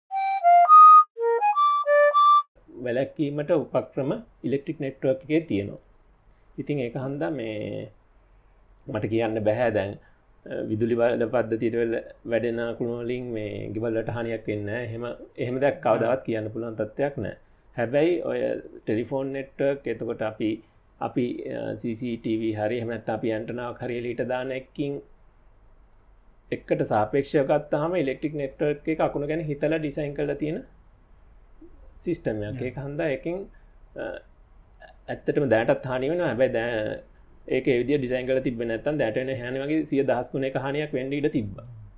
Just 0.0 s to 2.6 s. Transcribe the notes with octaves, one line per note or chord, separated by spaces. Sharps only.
G5
F5
D#6
A#4
G#5
D6
D5
D6